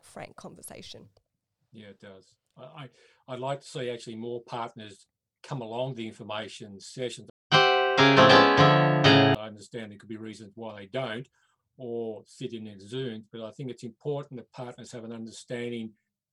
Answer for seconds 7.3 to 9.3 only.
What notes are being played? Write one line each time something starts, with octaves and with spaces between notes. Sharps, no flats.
G4 C5 E5 F#5 G5
C#3 G4 G#4 A#4 E5 F5
A2 F3 A3 C4
G#3 B3 C#4 E5 G5 A5
D3 F3 C#5 E5
A2 C#3 D#5 F5 F#5 A#5